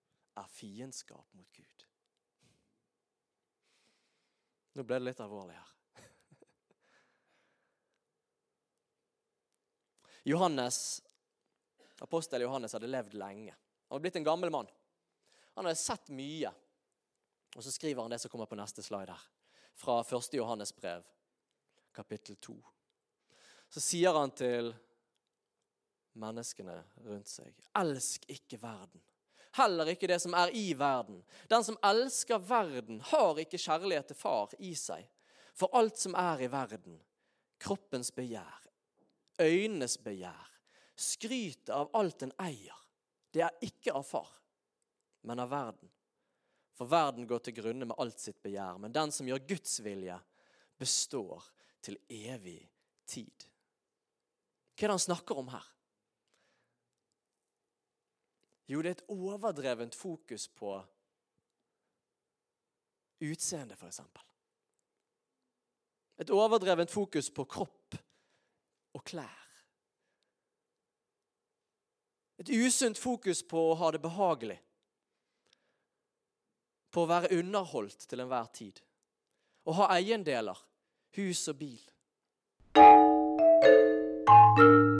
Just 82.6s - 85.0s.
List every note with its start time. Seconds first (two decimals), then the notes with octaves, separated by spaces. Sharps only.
82.75 D#4 A4 D5 F#5 G#5
83.39 E5
83.62 D#4 A4 C5 C#5
84.27 A2 G#5 C6
84.57 D4 A#4 E6 F6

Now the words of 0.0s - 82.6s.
er fiendskap mot Gud? Nå ble det litt alvorlig her. Johannes, Apostel Johannes hadde levd lenge. Han var blitt en gammel mann. Han hadde sett mye. Og så skriver han det som kommer på neste slide her, fra 1. Johannes brev, kapittel 2. Så sier han til menneskene rundt seg. Elsk ikke verden. Heller ikke det som er i verden. Den som elsker verden, har ikke kjærlighet til far i seg. For alt som er i verden, kroppens begjær, øynenes begjær, skrytet av alt en eier, det er ikke av far, men av verden. For verden går til grunne med alt sitt begjær, men den som gjør Guds vilje, består til evig tid. Hva er det han snakker om her? Jo, det er et overdrevent fokus på utseende, f.eks. Et overdrevent fokus på kropp og klær. Et usunt fokus på å ha det behagelig. På å være underholdt til enhver tid. Å ha eiendeler, hus og bil.